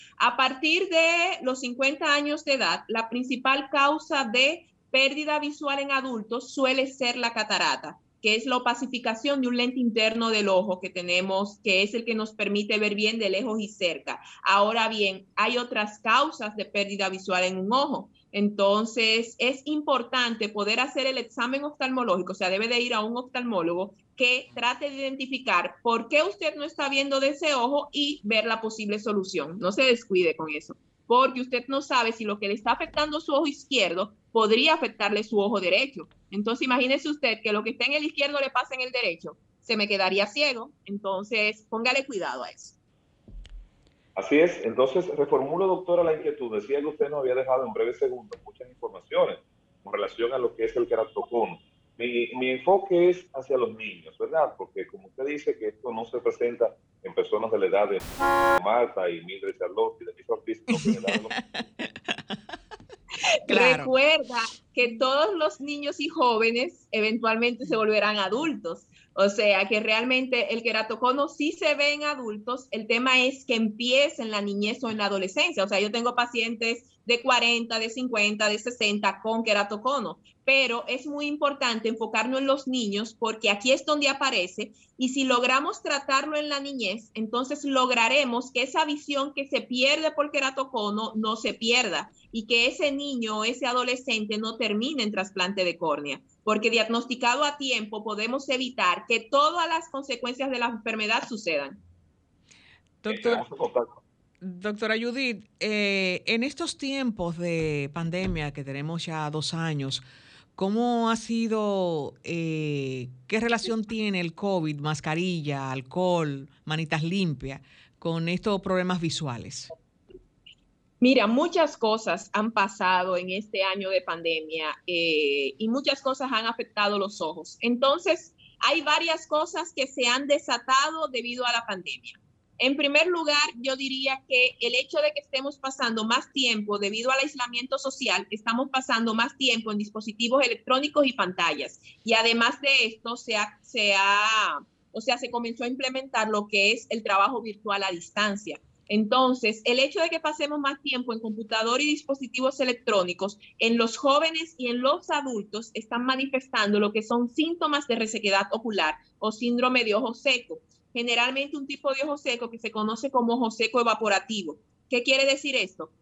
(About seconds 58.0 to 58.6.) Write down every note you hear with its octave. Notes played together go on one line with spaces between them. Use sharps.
C#4 F4 A#4 C#5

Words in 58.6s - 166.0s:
Marta y Mildred Charlotte y de mis artistas, no Recuerda que todos los niños y jóvenes eventualmente se volverán adultos. O sea que realmente el queratocono sí se ve en adultos. El tema es que empiece en la niñez o en la adolescencia. O sea, yo tengo pacientes de 40, de 50, de 60 con queratocono. Pero es muy importante enfocarnos en los niños porque aquí es donde aparece y si logramos tratarlo en la niñez, entonces lograremos que esa visión que se pierde por queratocono no se pierda y que ese niño o ese adolescente no termine en trasplante de córnea. Porque diagnosticado a tiempo podemos evitar que todas las consecuencias de la enfermedad sucedan. Doctor, Doctora Judith, eh, en estos tiempos de pandemia que tenemos ya dos años, ¿cómo ha sido, eh, qué relación tiene el COVID, mascarilla, alcohol, manitas limpias, con estos problemas visuales? Mira, muchas cosas han pasado en este año de pandemia eh, y muchas cosas han afectado los ojos. Entonces, hay varias cosas que se han desatado debido a la pandemia. En primer lugar, yo diría que el hecho de que estemos pasando más tiempo debido al aislamiento social, estamos pasando más tiempo en dispositivos electrónicos y pantallas. Y además de esto, se se ha, o sea, se comenzó a implementar lo que es el trabajo virtual a distancia. Entonces, el hecho de que pasemos más tiempo en computador y dispositivos electrónicos en los jóvenes y en los adultos están manifestando lo que son síntomas de resequedad ocular o síndrome de ojo seco. Generalmente un tipo de ojo seco que se conoce como ojo seco evaporativo. ¿Qué quiere decir esto?